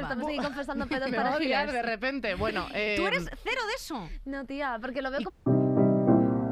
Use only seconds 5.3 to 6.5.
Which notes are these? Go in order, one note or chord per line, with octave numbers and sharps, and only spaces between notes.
C3 G3 C4 D#4
C3 G3 C4 D#4
C2 A#2 G3 C4